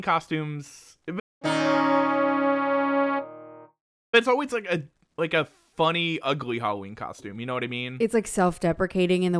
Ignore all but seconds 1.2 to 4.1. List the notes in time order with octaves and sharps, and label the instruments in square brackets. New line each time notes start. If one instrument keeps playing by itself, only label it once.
[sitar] A#2 D#3 D#4 [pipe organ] C#4